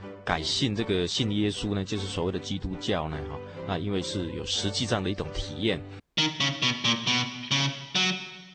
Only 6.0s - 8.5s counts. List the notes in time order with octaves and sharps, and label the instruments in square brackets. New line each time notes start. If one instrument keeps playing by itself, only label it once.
[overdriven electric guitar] D#3
C#3
B2
A#2
B2
C#3
F#3